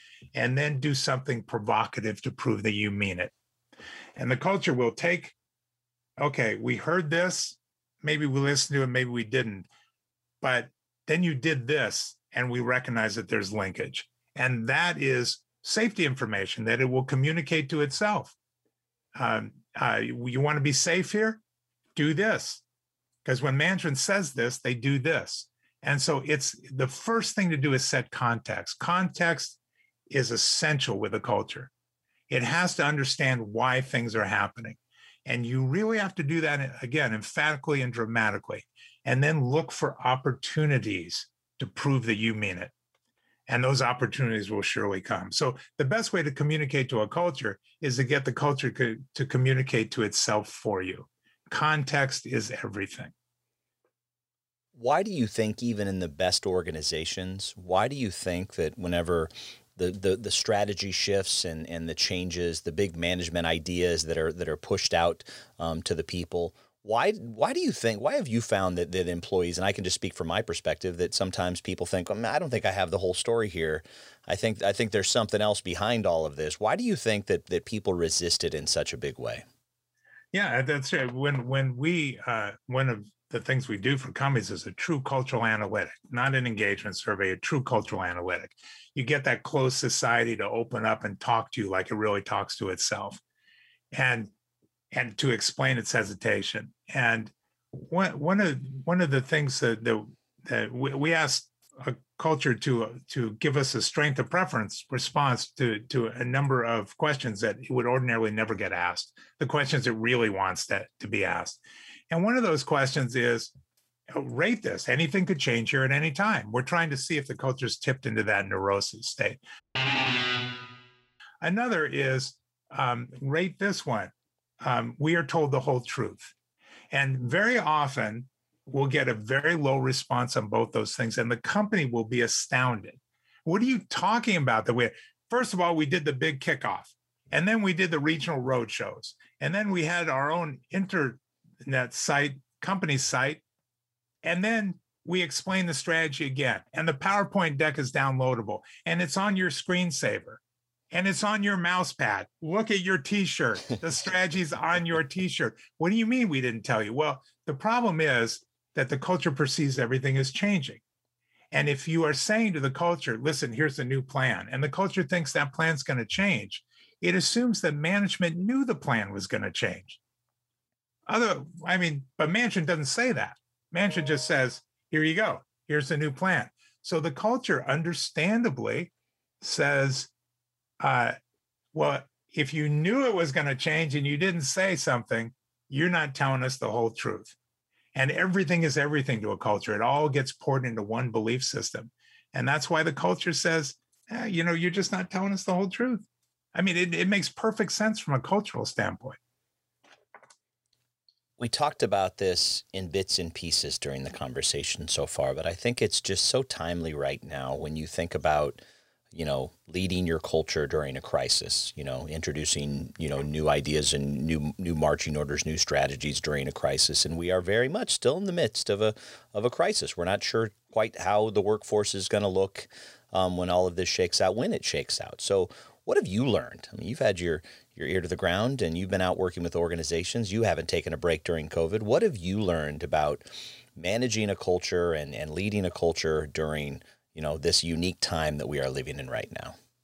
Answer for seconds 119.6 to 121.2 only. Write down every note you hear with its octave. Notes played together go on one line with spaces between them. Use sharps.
C3
C#3
C3
B2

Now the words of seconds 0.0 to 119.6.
and then do something provocative to prove that you mean it. And the culture will take, okay, we heard this, maybe we listened to it, maybe we didn't, but then you did this, and we recognize that there's linkage. And that is safety information that it will communicate to itself um, uh, you want to be safe here? Do this. Because when management says this, they do this. And so it's the first thing to do is set context. Context is essential with a culture. It has to understand why things are happening. And you really have to do that again, emphatically and dramatically, and then look for opportunities to prove that you mean it and those opportunities will surely come. So the best way to communicate to a culture is to get the culture co- to communicate to itself for you. Context is everything. Why do you think even in the best organizations, why do you think that whenever the, the, the strategy shifts and, and the changes, the big management ideas that are that are pushed out um, to the people, why why do you think why have you found that that employees and I can just speak from my perspective that sometimes people think well, I don't think I have the whole story here. I think I think there's something else behind all of this. Why do you think that that people resist it in such a big way? Yeah, that's right. When when we uh, one of the things we do for companies is a true cultural analytic, not an engagement survey, a true cultural analytic. You get that closed society to open up and talk to you like it really talks to itself. And and to explain its hesitation. And one one of one of the things that that, that we, we asked a culture to to give us a strength of preference response to to a number of questions that it would ordinarily never get asked. The questions it really wants that to be asked. And one of those questions is oh, rate this. Anything could change here at any time. We're trying to see if the culture's tipped into that neurosis state.